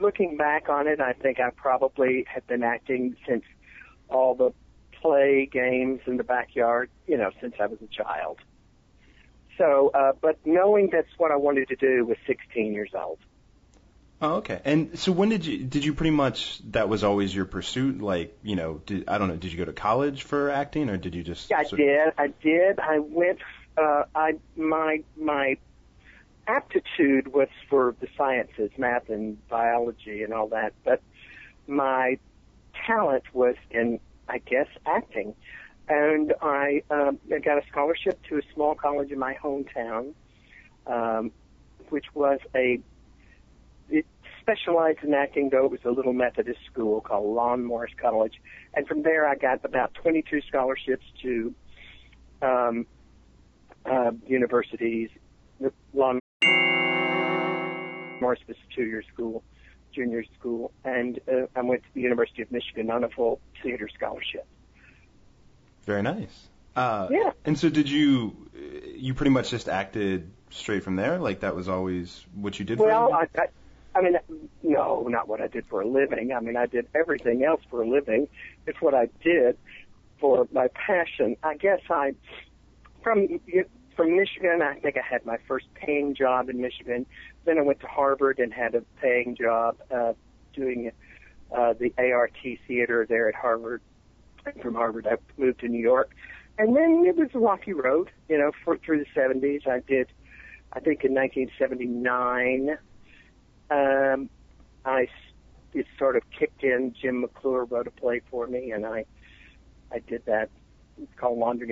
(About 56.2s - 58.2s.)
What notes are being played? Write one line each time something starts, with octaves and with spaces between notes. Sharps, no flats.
E3 F#3 C4 C7 C#7 F7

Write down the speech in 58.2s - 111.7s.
Morris was a two-year school, junior school, and uh, I went to the University of Michigan on a full theater scholarship. Very nice. Uh, Yeah. And so did you you pretty much just acted straight from there? Like that was always what you did for a Well, living? I, I, I mean, no, not what I did for a living. I mean, I did everything else for a living. It's what I did for my passion. I guess I from from Michigan, I think I had my first paying job in Michigan. Then I went to Harvard and had a paying job uh, doing uh, the ART theater there at Harvard. And from Harvard, I moved to New York, and then it was a rocky road, you know, for through the '70s. I did, I think, in 1979. Um, I it sort of kicked in. Jim McLure wrote a play for me, and I I did that. It's called Laundry